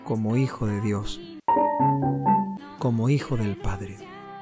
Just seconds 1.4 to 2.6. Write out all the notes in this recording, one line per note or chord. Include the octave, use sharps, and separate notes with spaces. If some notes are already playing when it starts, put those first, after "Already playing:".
A#5
D4
C#3 A5
C#2 G5
G3 A5